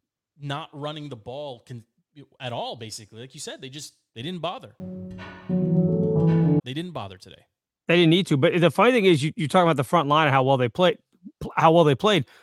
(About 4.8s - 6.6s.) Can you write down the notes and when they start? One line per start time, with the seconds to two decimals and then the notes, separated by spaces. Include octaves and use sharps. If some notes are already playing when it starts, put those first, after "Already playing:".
Already playing: F#3
5.49 F#3
5.61 E3
5.74 F#3
5.88 A3
6.02 A3
6.16 E3
6.43 D3